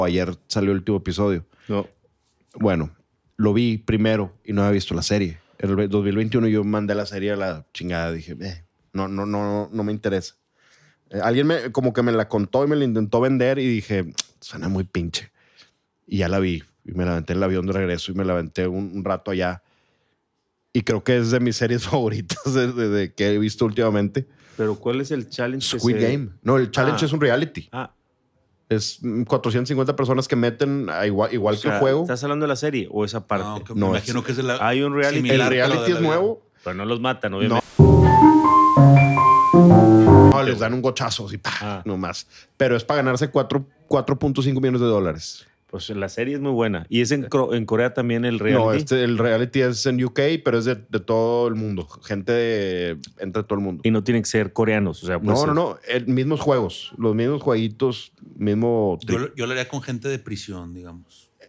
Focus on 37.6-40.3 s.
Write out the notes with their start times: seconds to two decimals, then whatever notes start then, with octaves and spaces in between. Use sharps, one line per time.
37.79 E1
38.06 A5
38.22 D#4
38.44 C6
38.77 C#3
38.96 D7
39.17 C6
39.53 F3
39.70 A2
40.07 G1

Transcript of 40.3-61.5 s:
No, les dan un gochazo así, pa, Ah. nomás. Pero es para ganarse cuatro- 4.5 millones de dólares. Pues la serie es muy buena. Y es en, Corea también el No, reality. este, el reality es en UK, pero es de, de todo el mundo. Gente de, entre todo el mundo. Y no tienen que ser coreanos. O sea, puede No, ser- no, no. El, mismos juegos. Los mismos jueguitos. Mismo. Yo, lo- yo lo haría con gente de prisión, digamos.